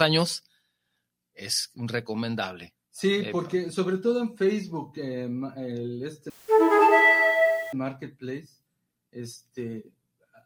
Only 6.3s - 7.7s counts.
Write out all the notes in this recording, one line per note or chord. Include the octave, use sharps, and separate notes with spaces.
A4
E4
G#4
A5
E5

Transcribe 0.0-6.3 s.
años, es recomendable. Sí, Eh, porque sobre todo en Facebook, eh, el, este